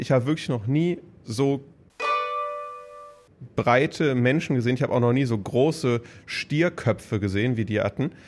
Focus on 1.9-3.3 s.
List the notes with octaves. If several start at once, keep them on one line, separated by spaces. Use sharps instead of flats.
B4 D5 C#6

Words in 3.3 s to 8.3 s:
breite Menschen gesehen. Ich habe auch noch nie so große Stierköpfe gesehen, wie die hatten,